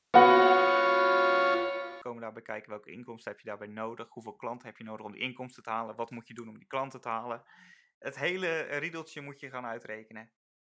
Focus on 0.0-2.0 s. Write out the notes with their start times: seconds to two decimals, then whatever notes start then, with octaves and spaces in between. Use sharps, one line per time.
0.14 B3 F4 F#4 C#5 F#5